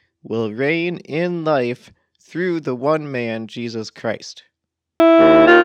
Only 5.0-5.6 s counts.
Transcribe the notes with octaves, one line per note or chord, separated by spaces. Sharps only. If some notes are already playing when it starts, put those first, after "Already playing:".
Already playing: E4
D#2
D#3 F4